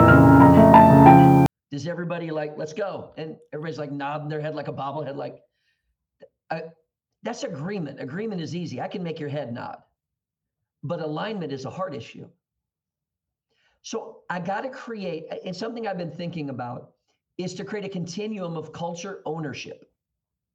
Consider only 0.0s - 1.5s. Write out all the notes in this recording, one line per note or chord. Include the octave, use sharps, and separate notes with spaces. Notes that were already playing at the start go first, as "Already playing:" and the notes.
Already playing: F2 A#2 E3 A#5 E6
C#3 F6
C#3
F2 A#5
A3
A3 A5
C#3
F3 G5